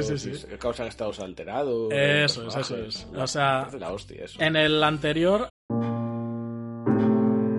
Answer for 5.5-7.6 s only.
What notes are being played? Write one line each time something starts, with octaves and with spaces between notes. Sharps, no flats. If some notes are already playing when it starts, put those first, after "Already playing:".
A#2
A2 C3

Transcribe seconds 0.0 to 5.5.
sí, sí. Causan estados alterados. Eso es, eso es. O sea, en el anterior